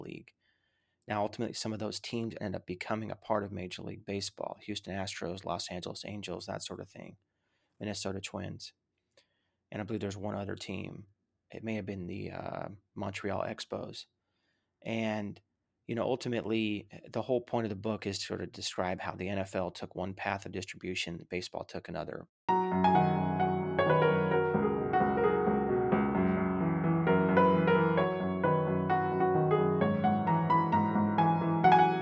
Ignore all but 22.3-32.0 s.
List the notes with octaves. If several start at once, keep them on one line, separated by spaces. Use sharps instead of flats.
F#3 A#5
F#2
G#5
D#3 F#5
F#2
F#3 F#5
F#2
C#5
D#3 B4
A#4
F#2
F#3 A#4
C#2
G#4
B2
F#4
C#2
A#4
F#3 G#4
C#2
B2
C#2
F#2
F#2
E3
E3
F#2 A#4
F#2
B4
E3
A#4
E3
F#3 C#5
F#2
D#3 B4
F#2
F#3 F#4
F#2
F#4
D#3
G#4
F#2
G#2 C#5
G#2 F#5
E3 A#5
E3 B5
G#2 A#5
G#2
E3 G#5
E3
F#3 F#5
G#5
F#5